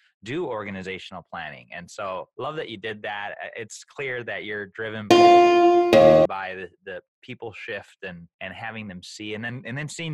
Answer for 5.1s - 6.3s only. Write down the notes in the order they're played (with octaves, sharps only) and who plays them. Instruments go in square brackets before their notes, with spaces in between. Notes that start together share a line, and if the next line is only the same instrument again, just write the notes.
[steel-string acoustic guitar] F4
D#2